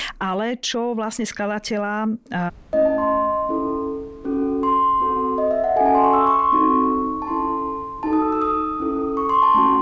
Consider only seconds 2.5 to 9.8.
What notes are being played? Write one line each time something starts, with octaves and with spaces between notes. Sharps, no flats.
A3 C#4 E4 D#5
A5
C6
C#4 E4 A4
C#4 F#4 A4
C6
C4 F#4 A4
D#5
E5
F#5
C#4 F#4 A4 G#5
A5
C6
C#6
E6
C#6
C6
C4 D#4 F#4 A4 C#6
A5
C#4 E4 A4 C6
D#4 F#4 A4 A5
D#6
E6
E6
D#6
C#4 E4 A4
C#6
C6
A5
A3 C#4 F#4 C6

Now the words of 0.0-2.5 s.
Ale čo vlastne skladateľa